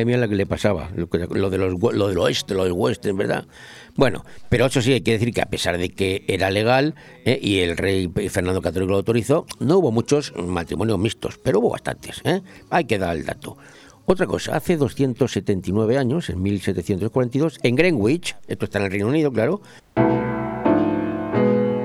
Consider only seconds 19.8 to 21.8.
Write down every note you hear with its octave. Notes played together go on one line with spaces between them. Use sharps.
C2 B2 A3 E4
G#2 F3 A3 D4
B2 G#3 B3